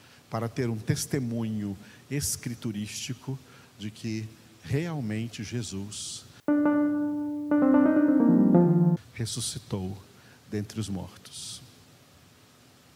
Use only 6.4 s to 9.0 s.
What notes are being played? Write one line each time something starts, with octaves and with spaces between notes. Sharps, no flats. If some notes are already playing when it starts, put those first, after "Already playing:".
D4
D4
D4
C4
D4
D#4
D4
C4
A#3
F3
G3
F3
D#3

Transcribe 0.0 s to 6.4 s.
para ter um testemunho escriturístico de que realmente Jesus